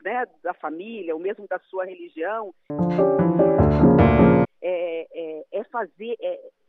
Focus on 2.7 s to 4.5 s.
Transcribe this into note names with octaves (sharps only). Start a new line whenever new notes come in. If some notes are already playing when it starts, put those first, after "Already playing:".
Already playing: D3
F3
C#4 G4 D5
E3 F3
C#4 G4 D5
D2 D3
C#3 F3 A#3
D2 A#2
C#3 F3 A#3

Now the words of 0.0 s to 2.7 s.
né, da família, ou mesmo da sua religião,